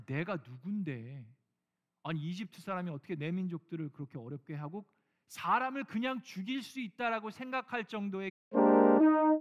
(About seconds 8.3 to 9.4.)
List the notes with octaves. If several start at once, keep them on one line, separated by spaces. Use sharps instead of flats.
G#3 A#3 D4 G4 A#4 C5
D#4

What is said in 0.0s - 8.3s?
내가 누군데? 아니 이집트 사람이 어떻게 내 민족들을 그렇게 어렵게 하고 사람을 그냥 죽일 수 있다라고 생각할 정도의